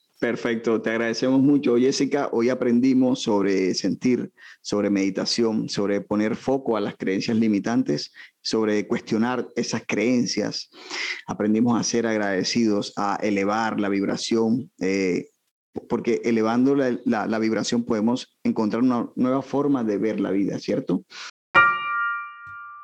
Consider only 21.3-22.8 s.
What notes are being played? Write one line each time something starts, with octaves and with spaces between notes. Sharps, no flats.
D6 F6 A#6 D7